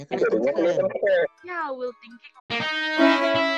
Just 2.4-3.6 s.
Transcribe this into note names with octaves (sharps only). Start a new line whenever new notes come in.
A#3
D#4
C#4 E4
E4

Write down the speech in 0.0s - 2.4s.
keren. yeah, will thinking